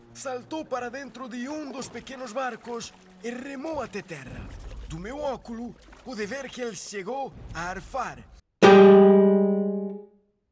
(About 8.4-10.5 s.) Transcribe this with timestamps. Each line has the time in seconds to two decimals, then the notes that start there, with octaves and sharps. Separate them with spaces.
8.63 G3 G#3 G4